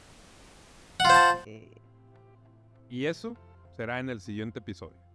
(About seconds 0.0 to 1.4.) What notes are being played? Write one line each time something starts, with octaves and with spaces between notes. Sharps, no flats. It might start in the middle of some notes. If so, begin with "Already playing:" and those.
F4 C5 F#5 A5